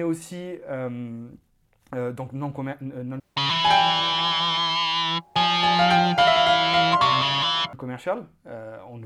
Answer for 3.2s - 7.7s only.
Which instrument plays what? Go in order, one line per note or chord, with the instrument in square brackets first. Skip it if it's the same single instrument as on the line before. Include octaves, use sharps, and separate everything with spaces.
[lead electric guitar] C#3
E3
[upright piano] G#5
G5
[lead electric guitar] F3 [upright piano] G#5
[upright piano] G#5
F5
G5
[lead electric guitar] E3 [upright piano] F5
[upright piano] E5
F5
F5
F5
C6
[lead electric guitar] C3 [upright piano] C#6
[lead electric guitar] C#3
E3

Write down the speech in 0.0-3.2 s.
aussi euh, donc non, euh, non